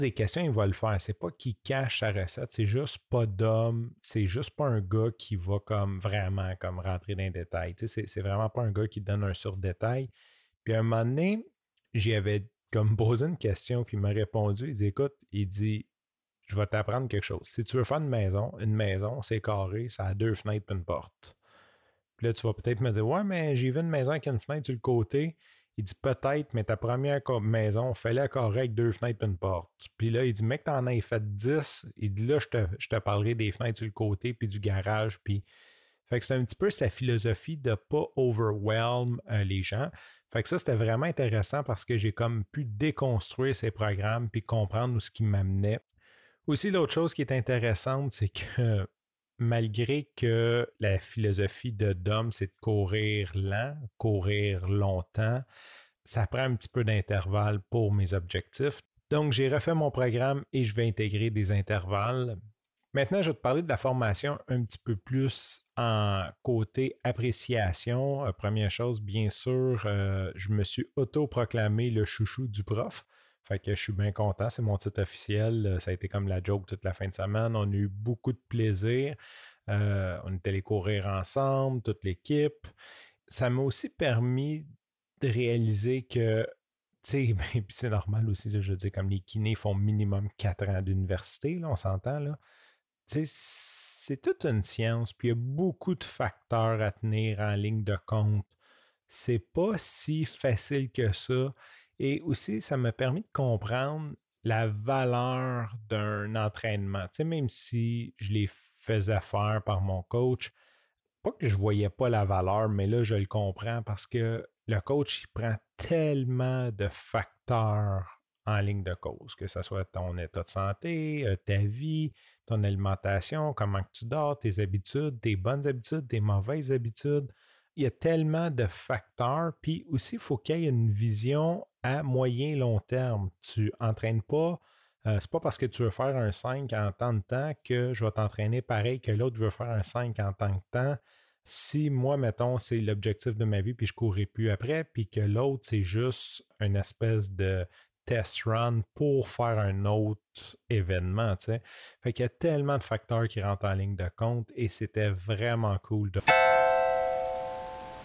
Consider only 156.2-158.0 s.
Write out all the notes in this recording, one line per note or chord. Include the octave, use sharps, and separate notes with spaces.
C5 E5 F#5 A5